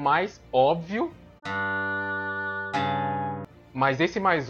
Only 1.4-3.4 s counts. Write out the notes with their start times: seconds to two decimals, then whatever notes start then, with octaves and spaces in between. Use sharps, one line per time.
1.45 G2 D4
2.74 G2 C#3 G#5 A5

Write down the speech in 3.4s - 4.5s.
mas esse mais